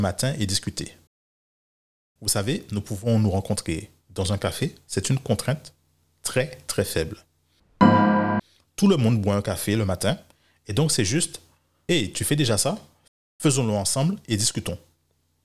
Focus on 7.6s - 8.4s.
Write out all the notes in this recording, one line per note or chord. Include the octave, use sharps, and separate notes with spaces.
G#2 F3 A#3 B5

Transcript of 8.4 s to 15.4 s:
Tout le monde boit un café le matin, et donc c'est juste, hé, tu fais déjà ça? Faisons-le ensemble et discutons.